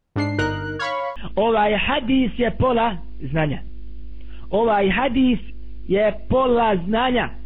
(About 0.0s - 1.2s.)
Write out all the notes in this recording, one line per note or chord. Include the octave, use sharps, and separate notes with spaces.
G#2 D4 C7
G1 D#4 A#4 F#6
C#5 F5 B5 C#6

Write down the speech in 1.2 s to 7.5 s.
ovaj hadis je pola znanja. Ovaj hadis je pola znanja.